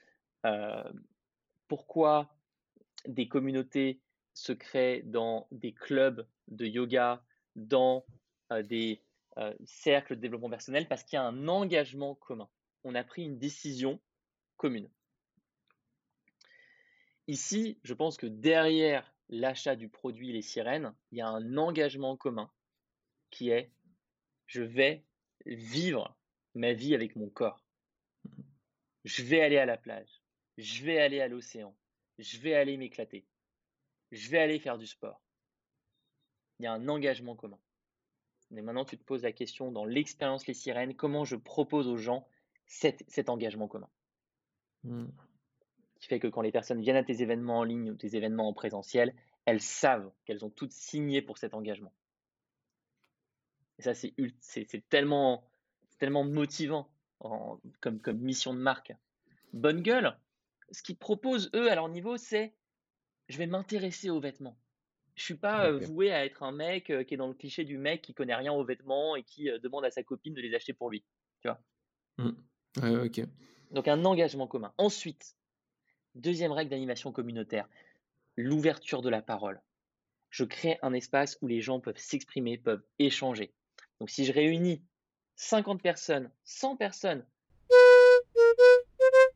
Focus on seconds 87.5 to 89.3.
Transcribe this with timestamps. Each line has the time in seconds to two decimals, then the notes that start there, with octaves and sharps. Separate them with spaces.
87.71 B4
88.36 A#4
88.58 B4
89.00 C5
89.12 C5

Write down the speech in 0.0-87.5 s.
euh, pourquoi des communautés se créent dans des clubs de yoga, dans euh, des euh, cercles de développement personnel, parce qu'il y a un engagement commun. On a pris une décision commune. Ici, je pense que derrière l'achat du produit Les Sirènes, il y a un engagement commun qui est je vais vivre ma vie avec mon corps. Je vais aller à la plage, je vais aller à l'océan, je vais aller m'éclater, je vais aller faire du sport. Il y a un engagement commun. Mais maintenant, tu te poses la question dans l'expérience Les Sirènes, comment je propose aux gens cet, engagement commun? Hmm. Qui fait que quand les personnes viennent à tes événements en ligne ou tes événements en présentiel, elles savent qu'elles ont toutes signé pour cet engagement. Et ça, c'est tellement, tellement motivant comme, comme mission de marque. Bonne gueule, ce qu'ils proposent, eux, à leur niveau, c'est je vais m'intéresser aux vêtements. Je suis pas euh, voué à être un mec euh, qui est dans le cliché du mec qui connaît rien aux vêtements et qui euh, demande à sa copine de les acheter pour lui. Tu vois mmh. ok. Donc un engagement commun. Ensuite, deuxième règle d'animation communautaire, l'ouverture de la parole. Je crée un espace où les gens peuvent s'exprimer, peuvent échanger. Donc si je réunis 50 personnes, 100 personnes,